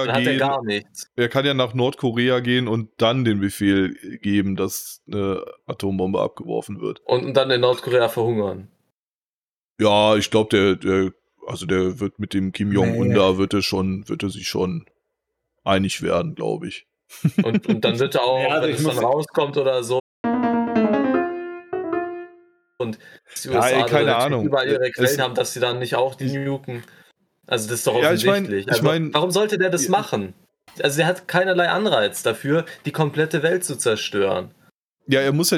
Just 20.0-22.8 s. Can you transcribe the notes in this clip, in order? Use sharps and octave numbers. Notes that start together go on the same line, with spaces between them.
A#3
B3
A#3
A#3
A#3
A3
G#3
C#4
C4
F4
F#4
E4
F4